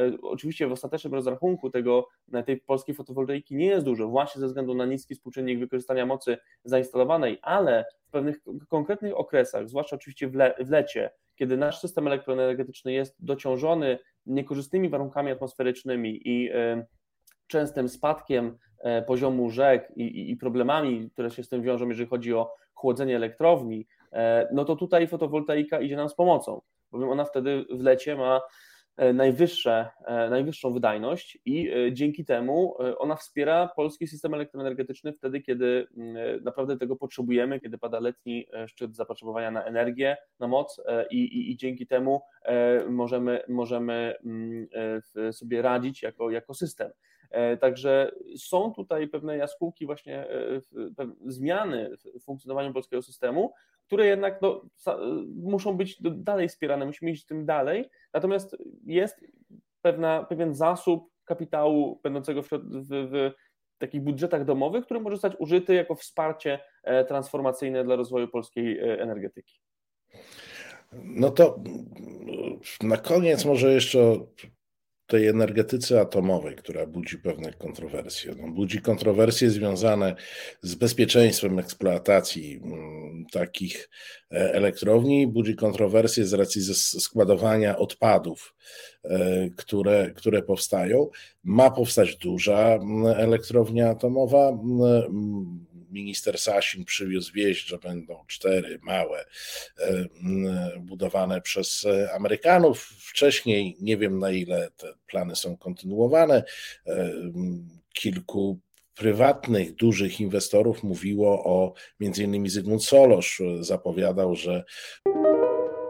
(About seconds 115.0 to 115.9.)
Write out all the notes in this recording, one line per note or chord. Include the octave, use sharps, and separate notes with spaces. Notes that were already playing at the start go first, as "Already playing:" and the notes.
G4
D#4
D#5
A#4
B4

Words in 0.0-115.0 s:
oczywiście w ostatecznym rozrachunku tego, tej polskiej fotowoltaiki nie jest dużo, właśnie ze względu na niski współczynnik wykorzystania mocy zainstalowanej, ale pewnych konkretnych okresach, zwłaszcza oczywiście w, le, w lecie, kiedy nasz system elektroenergetyczny jest dociążony niekorzystnymi warunkami atmosferycznymi i częstym spadkiem poziomu rzek i, i, problemami, które się z tym wiążą, jeżeli chodzi o chłodzenie elektrowni, no to tutaj fotowoltaika idzie nam z pomocą, bowiem ona wtedy w lecie ma E, najwyższe, e, najwyższą wydajność i e, dzięki temu ona wspiera polski system elektroenergetyczny wtedy, kiedy mm, naprawdę tego potrzebujemy, kiedy pada letni szczyt zapotrzebowania na energię, na moc i, i, i dzięki temu możemy, możemy mm, sobie radzić jako, jako system. Także są tutaj pewne jaskółki, właśnie zmiany w funkcjonowaniu polskiego systemu, które jednak no, muszą być dalej wspierane, musimy iść tym dalej. Natomiast jest pewna, pewien zasób kapitału będącego w, w, w takich budżetach domowych, który może zostać użyty jako wsparcie e, transformacyjne dla rozwoju polskiej e, energetyki. No to na koniec może jeszcze tej energetyce atomowej, która budzi pewne kontrowersje. No, budzi kontrowersje związane z bezpieczeństwem eksploatacji mm, takich e, elektrowni, budzi kontrowersje z racji składowania odpadów, e, które, które powstają. Ma powstać duża mm, elektrownia atomowa. Minister Sasin przywiózł wieść, że będą cztery małe budowane przez Amerykanów. Wcześniej nie wiem na ile te plany są kontynuowane. Kilku prywatnych, dużych inwestorów mówiło o, między innymi Zygmunt Solosz zapowiadał, że